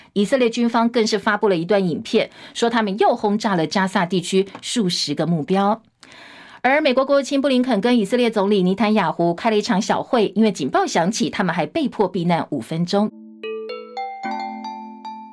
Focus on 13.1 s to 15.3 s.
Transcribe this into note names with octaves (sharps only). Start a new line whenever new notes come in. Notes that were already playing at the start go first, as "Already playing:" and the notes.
Already playing: A3 E4
A4
B4
G5
A3 C4 F4 G5
A5
G5
A5
A5